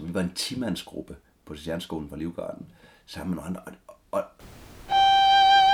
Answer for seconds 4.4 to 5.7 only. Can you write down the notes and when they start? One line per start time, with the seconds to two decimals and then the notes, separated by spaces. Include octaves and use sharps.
4.91 G5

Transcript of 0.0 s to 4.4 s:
Vi var en 10-mandsgruppe på Sjernskolen for Livgarden, sammen med nogle andre, og, og,